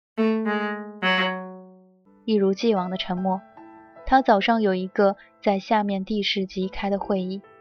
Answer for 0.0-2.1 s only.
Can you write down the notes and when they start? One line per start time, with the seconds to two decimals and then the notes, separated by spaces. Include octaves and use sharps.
0.17 A3
0.46 G#3
1.03 F#3